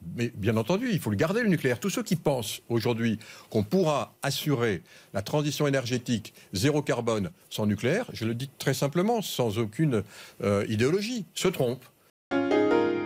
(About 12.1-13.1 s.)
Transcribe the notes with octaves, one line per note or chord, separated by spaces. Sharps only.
C#4 F4
D#4 G#4
F4 A#4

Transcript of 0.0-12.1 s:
Mais bien entendu, il faut le garder le nucléaire. Tous ceux qui pensent aujourd'hui qu'on pourra assurer la transition énergétique zéro carbone sans nucléaire, je le dis très simplement, sans aucune euh, idéologie, se trompent.